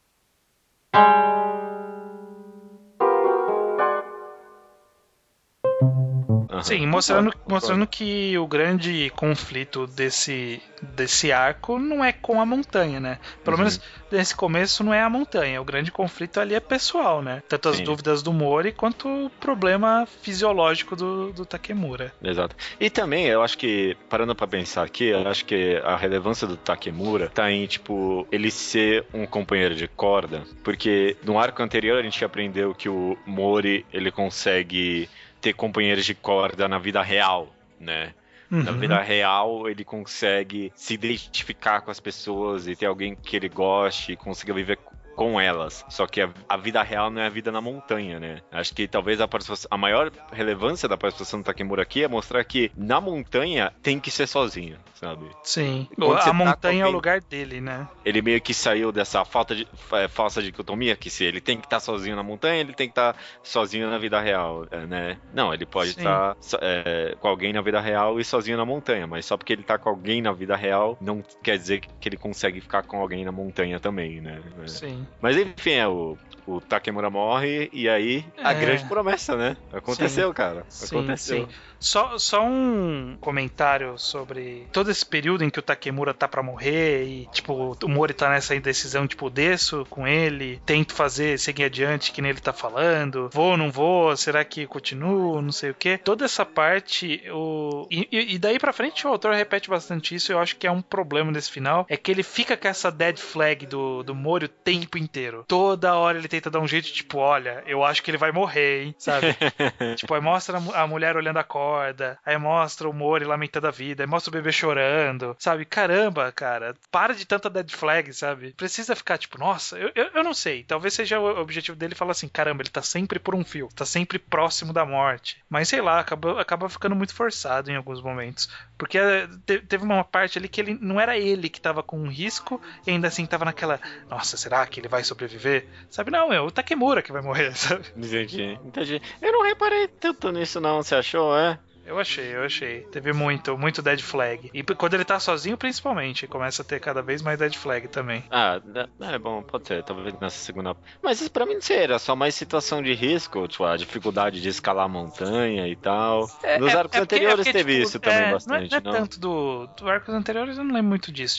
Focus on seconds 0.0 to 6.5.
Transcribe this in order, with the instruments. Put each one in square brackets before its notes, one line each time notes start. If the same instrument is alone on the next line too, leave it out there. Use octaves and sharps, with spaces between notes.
[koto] G3 G#3 G4
[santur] B3 F4 G4 A#4
F#4 F5 G5
G#3
D5 F#5 G#5 C6
[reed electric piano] C5
C3
A2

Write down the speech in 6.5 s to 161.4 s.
Aham. Sim, mostrando, Concordo, mostrando que o grande conflito desse, desse arco não é com a montanha, né? Pelo Uhum. menos nesse começo não é a montanha. O grande conflito ali é pessoal, né? Tanto as Sim. dúvidas do Mori quanto o problema fisiológico do, do Takemura. Exato. E também, eu acho que, parando pra pensar aqui, eu acho que a relevância do Takemura tá em, tipo, ele ser um companheiro de corda, porque no arco anterior a gente aprendeu que o Mori, ele consegue ter companheiros de corda na vida real, né? Na Uhum. vida real, ele consegue se identificar com as pessoas e ter alguém que ele goste e consiga viver com elas. Só que a, a vida real não é a vida na montanha, né? Acho que talvez a, participação- a maior relevância da participação do Takemura aqui é mostrar que na montanha tem que ser sozinho, sabe? Sim. Quando a tá montanha com é o alguém- lugar dele, né? Ele meio que saiu dessa falta de é, falsa dicotomia que se ele tem que estar sozinho na montanha, ele tem que estar sozinho na vida real, é, né? Não, ele pode estar so- é, com alguém na vida real e sozinho na montanha, mas só porque ele tá com alguém na vida real não quer dizer que ele consegue ficar com alguém na montanha também, né? É. Sim. Mas enfim, é, o, o Takemura morre e aí a É. grande promessa, né? Aconteceu, cara. Sim, Aconteceu. sim. Só, só um comentário sobre todo esse período em que o Takemura tá pra morrer e, tipo, o Mori tá nessa indecisão, tipo, desço com ele, tento fazer, seguir adiante, que nem ele tá falando, vou, não vou, será que continuo, não sei o que. Toda essa parte, o... E, e- e daí pra frente o autor repete bastante isso, eu acho que é um problema desse final, é que ele fica com essa dead flag do, do Mori o tempo inteiro. Toda hora ele tenta dar um jeito, tipo, olha, eu acho que ele vai morrer, hein, sabe? Tipo, aí mostra a mu- a mulher olhando a corda, aí mostra o Mori lamentando a vida, aí mostra o bebê chorando, sabe? Caramba, cara, para de tanta dead flag, sabe? Precisa ficar tipo, nossa, eu, eu, eu não sei. Talvez seja o objetivo dele falar assim: caramba, ele tá sempre por um fio, tá sempre próximo da morte. Mas sei lá, acaba, acaba ficando muito forçado em alguns momentos. Porque eh, te- teve uma parte ali que ele não era ele que tava com um risco e ainda assim tava naquela, nossa, será que ele vai sobreviver? Sabe? Não, é o Takemura que vai morrer, sabe? Entendi, entendi. Eu não reparei tanto nisso, não. Você achou, é? Eu achei, eu achei. Teve muito, muito dead flag. E quando ele tá sozinho, principalmente, começa a ter cada vez mais dead flag também. Ah, é bom, pode ser, talvez nessa segunda. Mas isso pra mim não sei, era só mais situação de risco, tipo, a dificuldade de escalar a montanha e tal. Nos arcos porque- anteriores porque, teve tipo, isso também é, bastante, não é, não é não? tanto do, do arcos anteriores, eu não lembro muito disso.